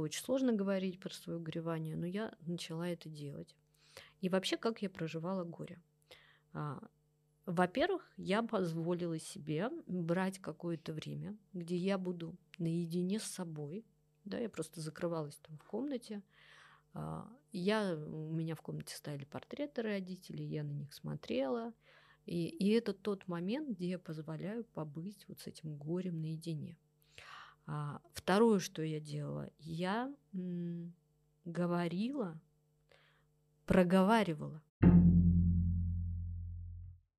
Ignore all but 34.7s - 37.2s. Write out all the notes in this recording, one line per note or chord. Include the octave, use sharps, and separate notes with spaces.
F1 C#3 E3 F3